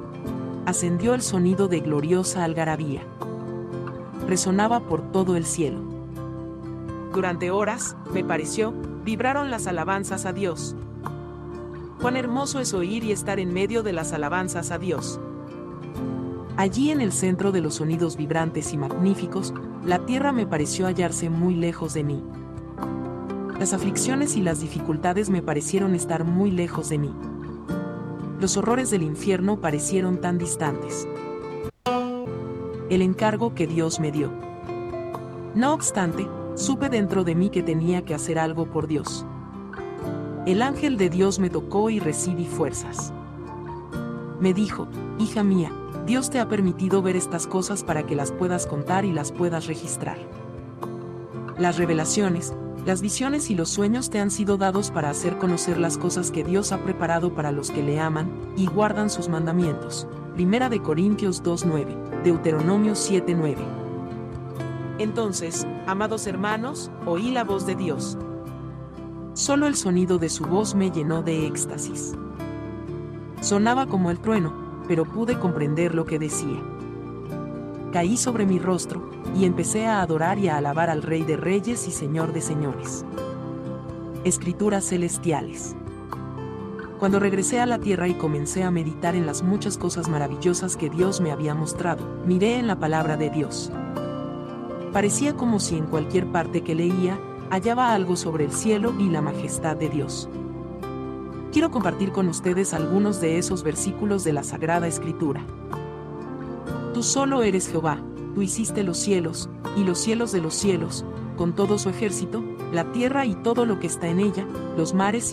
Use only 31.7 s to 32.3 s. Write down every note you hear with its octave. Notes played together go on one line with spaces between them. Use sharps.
B3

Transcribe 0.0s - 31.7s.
Ascendió el sonido de gloriosa algarabía. Resonaba por todo el cielo. Durante horas, me pareció, vibraron las alabanzas a Dios. Cuán hermoso es oír y estar en medio de las alabanzas a Dios. Allí en el centro de los sonidos vibrantes y magníficos, la tierra me pareció hallarse muy lejos de mí. Las aflicciones y las dificultades me parecieron estar muy lejos de mí. Los horrores del infierno parecieron tan distantes.